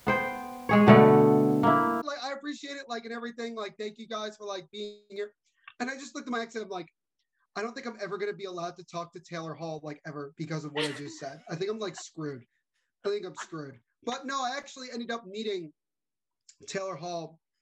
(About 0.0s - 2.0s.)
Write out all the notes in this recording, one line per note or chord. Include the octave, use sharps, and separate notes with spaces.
B3 C5 G5
G#3 G#4 C#5
B2 D3 A3 B3
A#3 E4